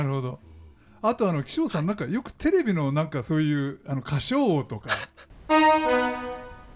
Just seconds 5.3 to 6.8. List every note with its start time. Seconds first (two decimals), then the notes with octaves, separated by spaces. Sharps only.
5.50 D#4
5.86 B3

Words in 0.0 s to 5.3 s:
なるほど。あとあの気象さんなんかよくテレビのなんかそういうあの歌唱王とか